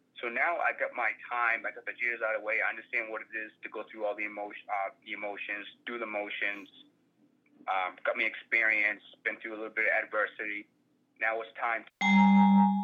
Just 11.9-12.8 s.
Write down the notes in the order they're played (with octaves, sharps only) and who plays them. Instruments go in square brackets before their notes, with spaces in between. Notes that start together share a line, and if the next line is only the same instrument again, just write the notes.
[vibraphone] G3 G#5 A#5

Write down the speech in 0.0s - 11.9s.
So now I got my time. I got the jitters out of the way. I understand what it is to go through all the emotion, uh, the emotions, do the motions. Um, got me experience. Been through a little bit of adversity. Now it's time